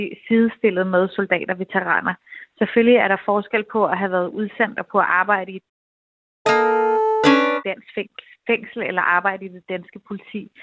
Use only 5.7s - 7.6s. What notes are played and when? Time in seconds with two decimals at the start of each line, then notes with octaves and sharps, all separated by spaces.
6.46 A#3 A4 D#5
7.24 C#4 D4 B4